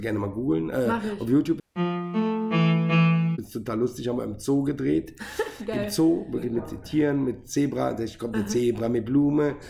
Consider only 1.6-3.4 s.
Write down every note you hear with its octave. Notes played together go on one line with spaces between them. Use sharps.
F3
A3
E3
E3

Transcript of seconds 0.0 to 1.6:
gerne mal googeln. Äh, ich. auf YouTube